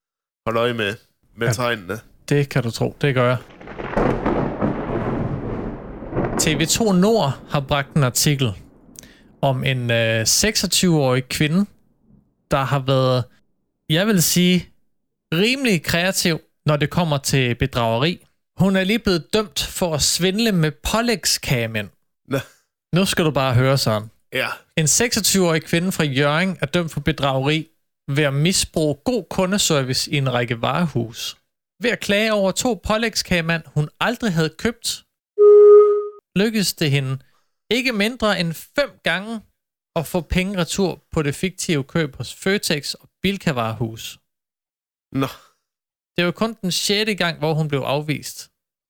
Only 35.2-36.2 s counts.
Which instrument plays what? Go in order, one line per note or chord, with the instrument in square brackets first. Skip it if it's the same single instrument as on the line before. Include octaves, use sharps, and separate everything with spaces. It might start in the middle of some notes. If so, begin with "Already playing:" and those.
[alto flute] G#4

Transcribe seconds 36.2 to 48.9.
lykkedes det hende ikke mindre end fem gange at få penge retur på det fiktive køb hos Føtex og Bilka varehus. nå, Det var kun den sjette gang, hvor hun blev afvist,